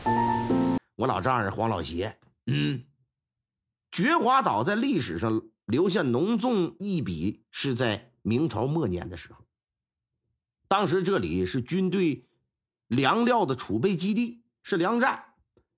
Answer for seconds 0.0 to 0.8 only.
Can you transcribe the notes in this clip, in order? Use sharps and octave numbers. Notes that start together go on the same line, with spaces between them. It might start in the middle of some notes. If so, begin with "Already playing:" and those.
A#2 A5
A#5
A5
F3 A3 C4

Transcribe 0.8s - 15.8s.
我老丈人黄老邪。嗯，菊花岛在历史上留下浓重一笔是在明朝末年的时候，当时这里是军队粮料的储备基地，是粮站。